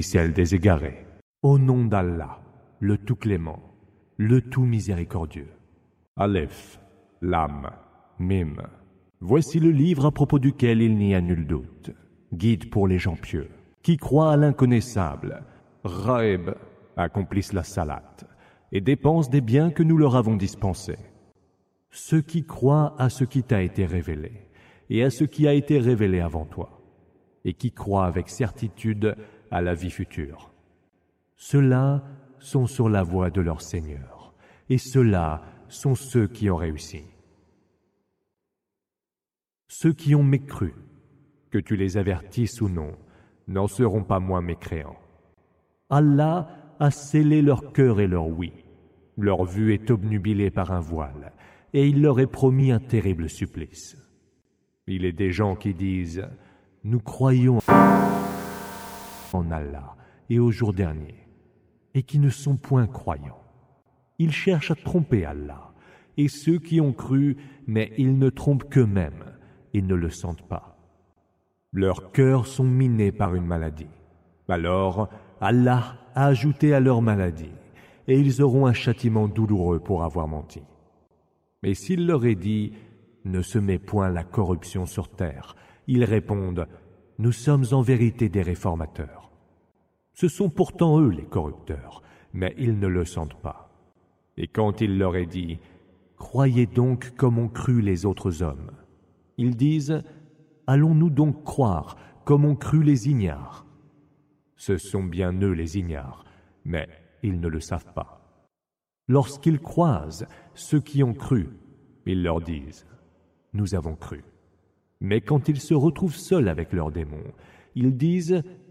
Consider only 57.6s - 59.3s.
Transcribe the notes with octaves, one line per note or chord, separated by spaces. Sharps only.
E2 A#2 C#3 G3 D6